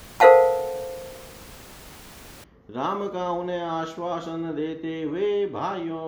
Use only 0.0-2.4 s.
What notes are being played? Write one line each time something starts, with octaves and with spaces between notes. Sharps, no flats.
A4 A#4 C5 F5 F#5 A5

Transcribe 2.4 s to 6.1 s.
राम का उन्हें आश्वासन देते हुए भाइयों